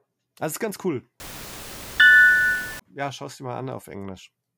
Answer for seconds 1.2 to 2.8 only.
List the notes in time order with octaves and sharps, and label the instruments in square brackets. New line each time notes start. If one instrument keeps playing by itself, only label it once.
[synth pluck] F#6 A6